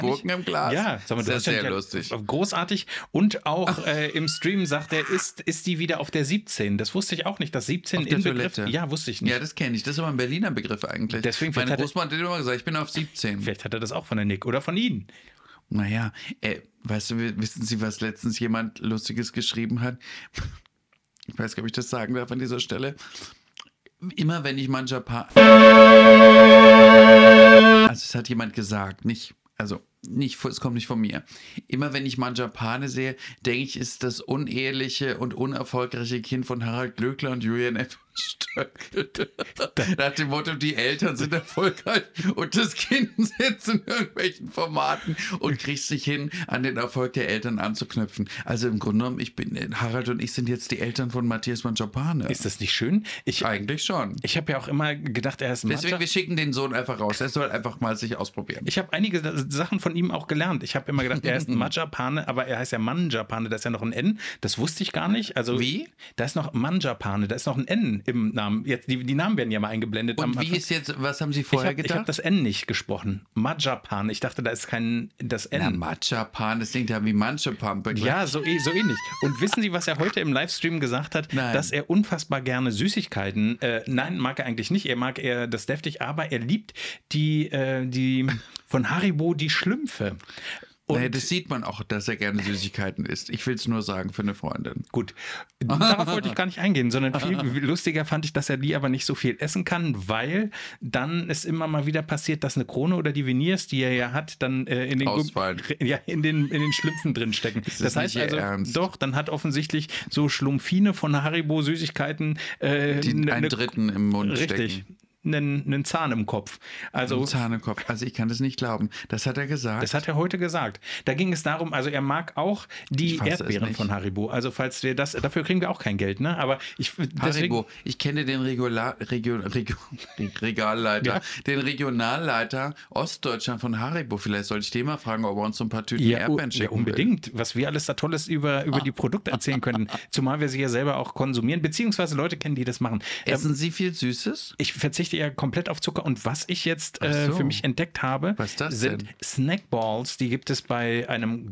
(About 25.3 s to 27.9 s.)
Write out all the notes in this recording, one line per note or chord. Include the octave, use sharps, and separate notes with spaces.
A3 C#5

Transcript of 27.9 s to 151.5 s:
also es hat jemand gesagt, nicht, also nicht, es kommt nicht von mir. Immer wenn ich Manjapane sehe, denke ich, ist das uneheliche und unerfolgreiche Kind von Harald Glöckler und Julian F. Nach dem Motto, die Eltern sind erfolgreich und das Kind sitzt in irgendwelchen Formaten und kriegt sich hin, an den Erfolg der Eltern anzuknüpfen. Also im Grunde genommen, ich bin, Harald und ich sind jetzt die Eltern von Matthias Mangiapane. Ist das nicht schön? Ich, Eigentlich schon. ich habe ja auch immer gedacht, er ist ein Deswegen, wir schicken den Sohn einfach raus. Er soll einfach mal sich ausprobieren. Ich habe einige Sachen von ihm auch gelernt. Ich habe immer gedacht, er ist ein Manjapane, aber er heißt ja Manjapane, da ist ja noch ein N. Das wusste ich gar nicht. Also Wie? Da ist noch Manjapane, da ist noch ein N im Namen. Jetzt, die, die Namen werden ja mal eingeblendet. und wie ist jetzt, was haben Sie ich vorher habe hab gedacht? das N nicht gesprochen. Majapane. Ich dachte, da ist kein das N. Na, Matcha-Pan, das klingt ja wie manche Pampe. Ja, so, eh- so ähnlich. Und wissen Sie, was er heute im Livestream gesagt hat? Nein. Dass er unfassbar gerne Süßigkeiten, äh, nein, mag er eigentlich nicht, er mag eher das deftig, aber er liebt die, äh, die von Haribo, die Schlümpfe. Und naja, das sieht man auch, dass er gerne Süßigkeiten isst. Ich will es nur sagen für eine Freundin. Gut, darauf wollte ich gar nicht eingehen, sondern viel lustiger fand ich, dass er die aber nicht so viel essen kann, weil dann es immer mal wieder passiert, dass eine Krone oder die Veneers, die er ja hat, dann äh, in, den Ausfallen. ja, in, den, in den Schlümpfen drin stecken. das Das heißt also, Ernst? doch, dann hat offensichtlich so Schlumpfine von Haribo Süßigkeiten äh, Die ne- einen ne- Dritten im Mund Richtig. stecken. Einen, einen Zahn im Kopf. Also, Ein Zahn im Kopf. Also ich kann das nicht glauben. Das hat er gesagt. das hat er heute gesagt. Da ging es darum, also er mag auch die Erdbeeren von Haribo. Also falls wir das, dafür kriegen wir auch kein Geld, ne? Aber ich deswegen, Haribo, ich kenne den Regula Regio Regio Regalleiter, Ja. den Regionalleiter Ostdeutschland von Haribo. Vielleicht sollte ich den mal fragen, ob er uns so ein paar Tüten Ja, Erdbeeren ja, schicken will. unbedingt. Was wir alles da Tolles über, über die Produkte erzählen können. Zumal wir sie ja selber auch konsumieren, beziehungsweise Leute kennen, die das machen. Ähm, Essen Sie viel Süßes? ich verzichte ja komplett auf Zucker und was ich jetzt äh, so. für mich entdeckt habe, Was das sind denn? Snackballs. Die gibt es bei einem